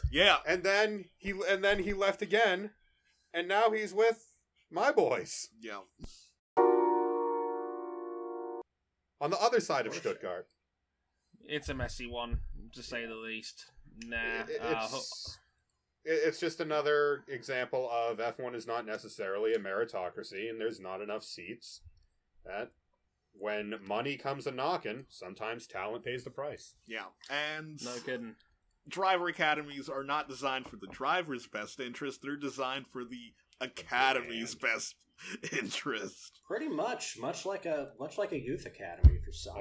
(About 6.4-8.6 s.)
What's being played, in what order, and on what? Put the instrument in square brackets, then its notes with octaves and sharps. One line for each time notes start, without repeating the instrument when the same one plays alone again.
[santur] D4 F4 F#4 A#4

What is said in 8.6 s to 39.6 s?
on the other side of Stuttgart. It's a messy one, to say the least. Nah. It- uh, it's, it's just another example of F1 is not necessarily a meritocracy, and there's not enough seats. That when money comes a knocking, sometimes talent pays the price. yeah, and no kidding. driver academies are not designed for the driver's best interest; they're designed for the academy's best interest. Pretty much, much like a much like a youth academy for soccer.